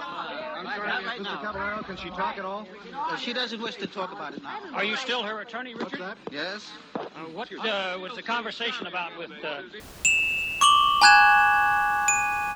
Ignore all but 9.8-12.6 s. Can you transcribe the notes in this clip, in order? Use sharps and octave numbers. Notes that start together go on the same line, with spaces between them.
E7 F7
C#6 D6 F#7 G7
G#5 A#5 F#6 G#6 E7
D#7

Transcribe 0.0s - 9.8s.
I'm Right, sorry, right, right Mr. now. Caballero, can she talk at all? Uh, she doesn't wish to talk about it now. Are you still her attorney, What's Richard? that? Yes? Uh, what uh, was the conversation about with uh,